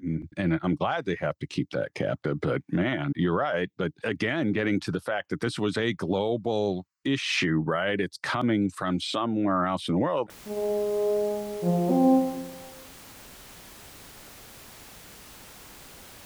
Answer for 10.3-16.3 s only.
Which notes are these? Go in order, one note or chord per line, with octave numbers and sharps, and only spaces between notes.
G#3
F3
C4